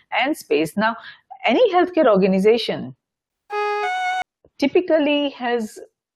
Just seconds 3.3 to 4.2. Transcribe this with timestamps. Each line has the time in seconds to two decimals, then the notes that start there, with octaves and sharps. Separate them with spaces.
3.52 G#4
3.84 F#5